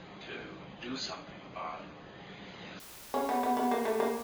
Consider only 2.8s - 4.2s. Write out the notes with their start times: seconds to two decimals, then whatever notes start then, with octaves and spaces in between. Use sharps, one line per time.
3.14 C#4
3.29 B3
3.43 B3
3.57 B3
3.71 A#3
3.85 A3
4.00 A#3